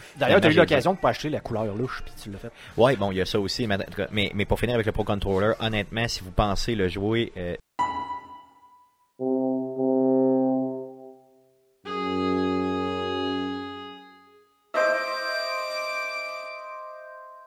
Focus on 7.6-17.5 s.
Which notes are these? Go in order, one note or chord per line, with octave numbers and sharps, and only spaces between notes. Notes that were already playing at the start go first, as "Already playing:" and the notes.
B5
C3
C3
F#2 G#4
C5 D#5 E5 D6